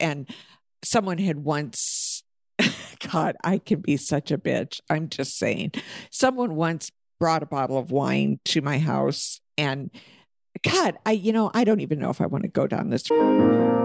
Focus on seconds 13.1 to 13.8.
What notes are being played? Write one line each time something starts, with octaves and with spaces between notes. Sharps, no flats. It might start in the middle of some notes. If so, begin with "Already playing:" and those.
Already playing: D#3 A#4
G#3 C4
A#2
F3 C4